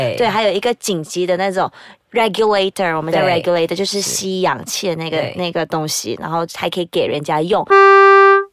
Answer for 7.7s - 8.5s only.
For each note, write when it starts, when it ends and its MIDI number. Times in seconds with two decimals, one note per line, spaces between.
7.71 8.36 67